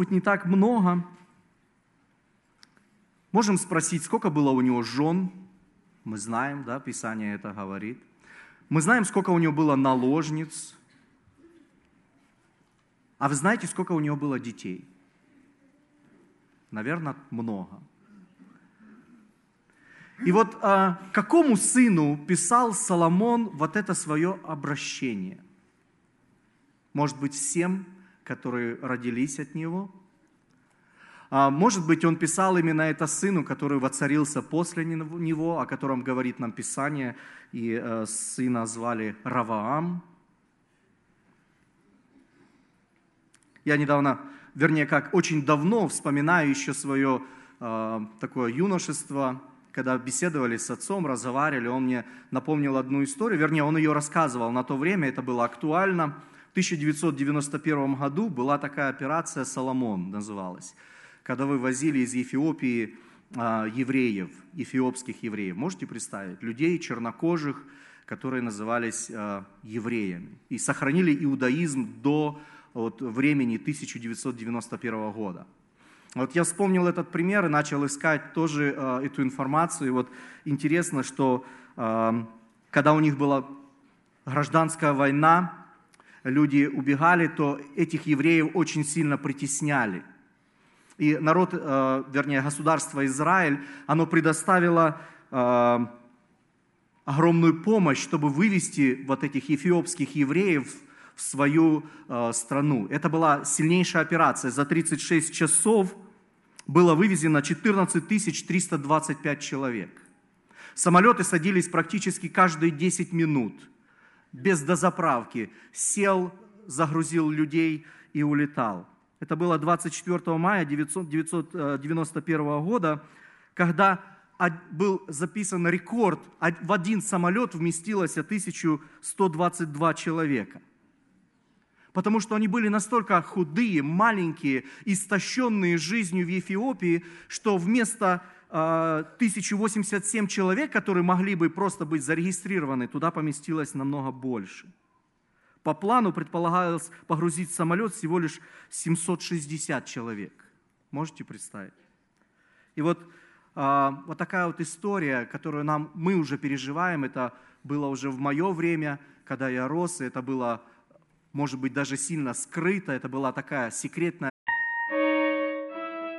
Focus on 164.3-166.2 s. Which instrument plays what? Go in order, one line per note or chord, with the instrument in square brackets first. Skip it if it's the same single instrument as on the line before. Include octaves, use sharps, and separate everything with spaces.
[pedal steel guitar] A#5
[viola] D#4 C#5
E4 E5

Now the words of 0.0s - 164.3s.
быть, не так много. Можем спросить, сколько было у него жен. Мы знаем, да, Писание это говорит. Мы знаем, сколько у него было наложниц. А вы знаете, сколько у него было детей? Наверное, много. И вот а, какому сыну писал Соломон вот это свое обращение? Может быть, всем, которые родились от него? А, может быть, он писал именно это сыну, который воцарился после него, о котором говорит нам Писание, и а, сына звали Раваам– Я недавно, вернее, как очень давно вспоминаю еще свое э, такое юношество, когда беседовали с отцом, разговаривали, он мне напомнил одну историю, вернее, он ее рассказывал на то время, это было актуально. В 1991 году была такая операция «Соломон» называлась, когда вывозили из Эфиопии э, евреев, эфиопских евреев. Можете представить? Людей чернокожих, которые назывались э, евреями. И сохранили иудаизм до от времени 1991 года. Вот я вспомнил этот пример и начал искать тоже э, эту информацию. И вот интересно, что когда у них была гражданская война, люди убегали, то этих евреев очень сильно притесняли. И народ, э, вернее, государство Израиль, оно предоставило э, огромную помощь, чтобы вывести вот этих эфиопских евреев в свою э, страну. Это была сильнейшая операция. За 36 часов было вывезено 14 325 человек. Самолеты садились практически каждые 10 минут, без дозаправки. Сел, загрузил людей и улетал. Это было 24 мая 1991 э, года, когда был записан рекорд, в один самолет вместилось 1122 человека. Потому что они были настолько худые, маленькие, истощенные жизнью в Эфиопии, что вместо 1087 э, человек, которые могли бы просто быть зарегистрированы, туда поместилось намного больше. По плану предполагалось погрузить в самолет всего лишь 760 человек. Можете представить? И вот, а, вот такая вот история, которую нам, мы уже переживаем, это было уже в мое время, когда я рос, и это было, может быть, даже сильно скрыто, это была такая секретная